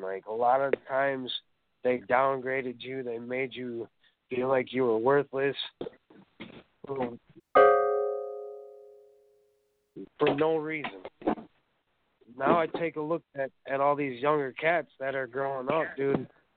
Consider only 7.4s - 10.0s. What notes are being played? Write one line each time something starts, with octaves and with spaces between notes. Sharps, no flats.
G#4 C5 C#5 F5 F#5 D#6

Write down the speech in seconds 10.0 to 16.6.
for no reason. Now I take a look at at all these younger cats that are growing up, dude,